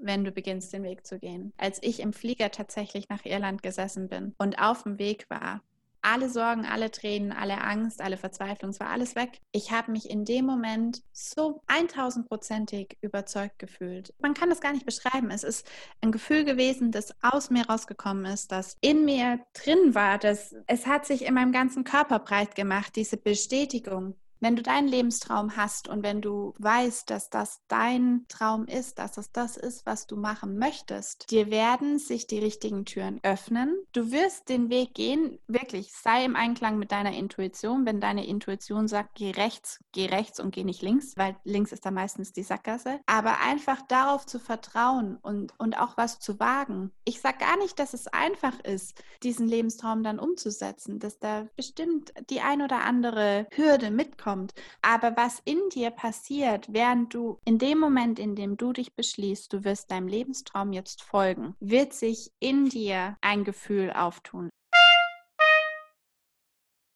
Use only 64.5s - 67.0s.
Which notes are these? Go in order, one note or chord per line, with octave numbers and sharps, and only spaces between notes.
F5
D#5